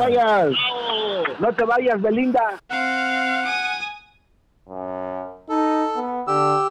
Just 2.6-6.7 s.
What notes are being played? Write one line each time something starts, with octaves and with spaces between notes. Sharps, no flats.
C4 F5 F#5
G#5 D#6
F#2
D#4 A4
B3
D3 G4 E6